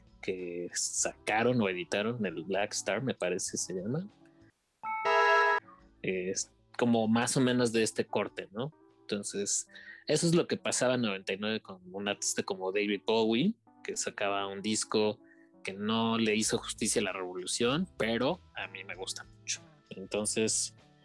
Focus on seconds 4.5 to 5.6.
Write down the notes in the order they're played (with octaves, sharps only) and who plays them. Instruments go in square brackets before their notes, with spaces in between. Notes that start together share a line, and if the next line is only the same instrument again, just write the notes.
[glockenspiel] A5 E6 C#7
[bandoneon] G#4 [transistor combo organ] A#4 E5 [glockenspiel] B5 G#6 B6